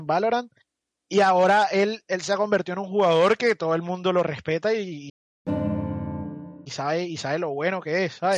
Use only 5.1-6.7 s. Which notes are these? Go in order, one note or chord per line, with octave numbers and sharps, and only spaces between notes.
F2 G#2 D3 D4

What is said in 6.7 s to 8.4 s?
y sabe, y sabe lo bueno que es, ¿sabes?